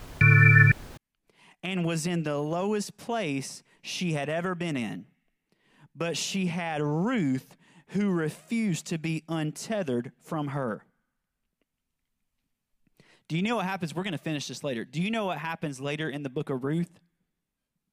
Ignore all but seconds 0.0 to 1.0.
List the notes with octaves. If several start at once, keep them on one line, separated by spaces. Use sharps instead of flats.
A2 D3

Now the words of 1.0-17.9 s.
and was in the lowest place she had ever been in. But she had Ruth who refused to be untethered from her. Do you know what happens? We're going to finish this later. Do you know what happens later in the book of Ruth?